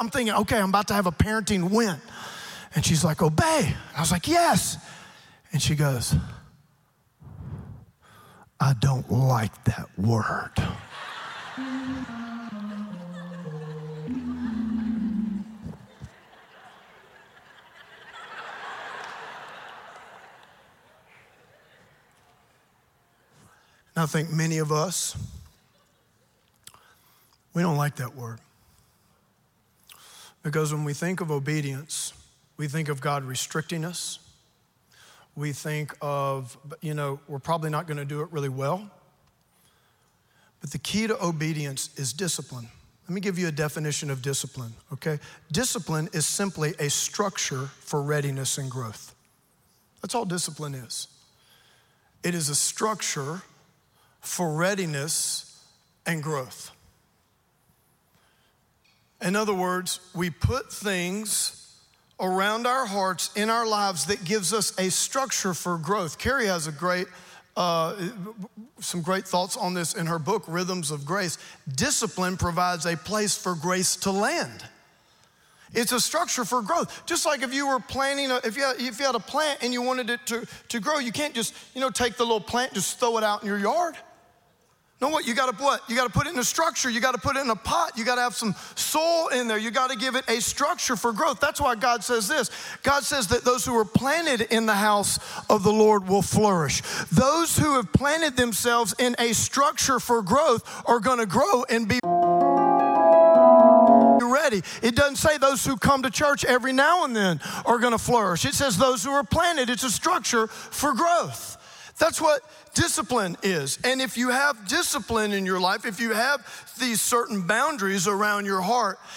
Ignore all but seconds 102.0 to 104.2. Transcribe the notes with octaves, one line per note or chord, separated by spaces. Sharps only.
F3
F3
C#4
G4
G#5
E4
E5
B3
A#3
C#3
F5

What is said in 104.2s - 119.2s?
ready. It doesn't say those who come to church every now and then are going to flourish. It says those who are planted. It's a structure for growth. That's what discipline is. And if you have discipline in your life, if you have these certain boundaries around your heart,